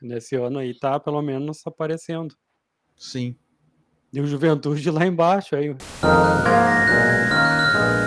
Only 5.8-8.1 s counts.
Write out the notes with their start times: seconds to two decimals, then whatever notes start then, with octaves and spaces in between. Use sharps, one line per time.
6.03 F2 D#3 G#3 D#4 A#4 F6
6.24 F#6
6.45 G#2 F3 A#3 F4 A#4 G#6
6.67 A#6
6.88 B1 A#2 G#3 F#6
7.10 G#6
7.30 D#3 A#3 C#4 F4 F6
7.45 F#6
7.59 F6
7.74 A#1 A#2 G#3 B3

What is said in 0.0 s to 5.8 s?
Nesse ano aí tá pelo menos aparecendo. Sim. E o Juventude lá embaixo aí.